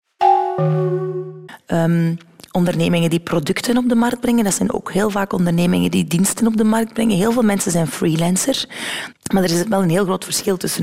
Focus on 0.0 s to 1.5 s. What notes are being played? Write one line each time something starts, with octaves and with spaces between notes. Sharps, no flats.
F#4 F5 G5 G#5
D#3